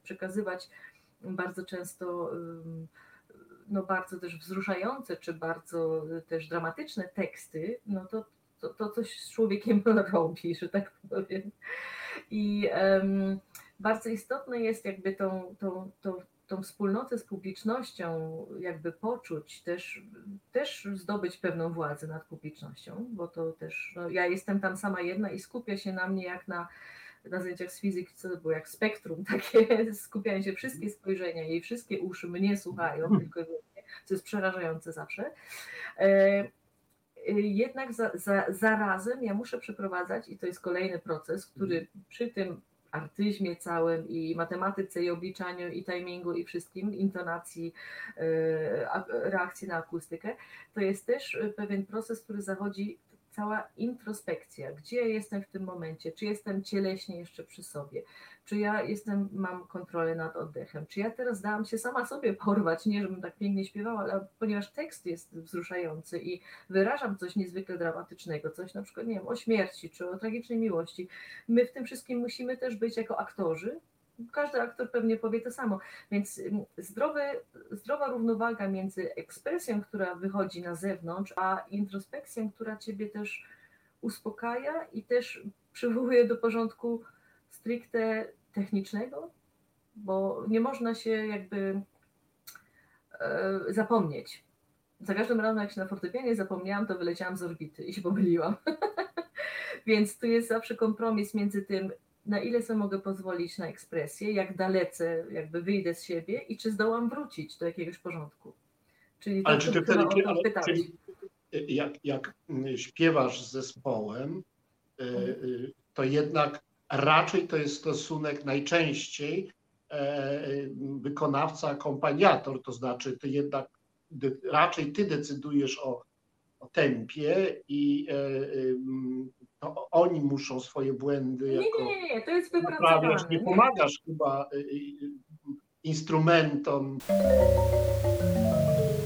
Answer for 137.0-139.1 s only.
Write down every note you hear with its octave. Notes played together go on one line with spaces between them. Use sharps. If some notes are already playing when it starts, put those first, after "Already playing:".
G3 D5
C#5
D2
C5
D5
G#2 C#5
G#2 C#5
G#2 D5
C#5
G#2
G2 D5
F3 C#5
A3 C#5
E5
D3 D#5
C3 D#5
A4
G#4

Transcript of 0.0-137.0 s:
przekazywać bardzo często no bardzo też wzruszające, czy bardzo też dramatyczne teksty, no to, to, to coś z człowiekiem robi, że tak powiem. I um, bardzo istotne jest jakby tą, tą, tą, tą wspólnotę z publicznością jakby poczuć, też, też zdobyć pewną władzę nad publicznością, bo to też, no, ja jestem tam sama jedna i skupia się na mnie jak na na zajęciach z fizyki, co to było jak spektrum, takie skupiają się wszystkie spojrzenia, jej wszystkie uszy mnie słuchają, hmm. tylko co jest przerażające zawsze. E, e, jednak za, za, zarazem ja muszę przeprowadzać, i to jest kolejny proces, który hmm. przy tym artyzmie całym i matematyce i obliczaniu i timingu i wszystkim, intonacji, e, reakcji na akustykę, to jest też pewien proces, który zachodzi cała introspekcja, gdzie jestem w tym momencie, czy jestem cieleśnie jeszcze przy sobie, czy ja jestem, mam kontrolę nad oddechem, czy ja teraz dałam się sama sobie porwać, nie żebym tak pięknie śpiewała, ale ponieważ tekst jest wzruszający i wyrażam coś niezwykle dramatycznego, coś na przykład, nie wiem, o śmierci, czy o tragicznej miłości, my w tym wszystkim musimy też być jako aktorzy, każdy aktor pewnie powie to samo. Więc mm, zdrowy, zdrowa równowaga między ekspresją, która wychodzi na zewnątrz, a introspekcją, która ciebie też uspokaja i też przywołuje do porządku stricte technicznego, bo nie można się jakby e, zapomnieć. Za każdym razem, jak się na fortepianie zapomniałam, to wyleciałam z orbity i się pomyliłam. Więc tu jest zawsze kompromis między tym, na ile sobie mogę pozwolić na ekspresję, jak dalece jakby wyjdę z siebie i czy zdołam wrócić do jakiegoś porządku. Czyli ale czy ty wtedy, czyli jak, jak śpiewasz z zespołem, y, mhm. y, to jednak raczej to jest stosunek najczęściej e, wykonawca, akompaniator, to znaczy ty jednak raczej ty decydujesz o, o tempie i to oni muszą swoje błędy nie, jako nie, nie, nie, to jest wypracowane. Nie pomagasz nie. chyba y, y, instrumentom